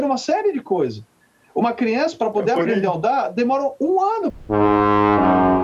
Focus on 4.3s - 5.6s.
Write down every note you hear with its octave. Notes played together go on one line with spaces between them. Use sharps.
G#2
F#2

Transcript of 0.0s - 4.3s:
uma série de coisas. Uma criança, para poder é aprender a andar, demora um ano